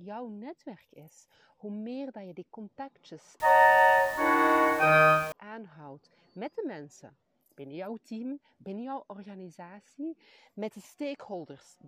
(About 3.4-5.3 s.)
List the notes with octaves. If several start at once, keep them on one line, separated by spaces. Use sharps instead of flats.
C#5 D#5 F#5 A5 A#5
D#3 D4 E4 F#4 C#5 D#5
D#3 G5 D#6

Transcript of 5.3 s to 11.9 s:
aanhoudt met de mensen binnen jouw team, binnen jouw organisatie, met de stakeholders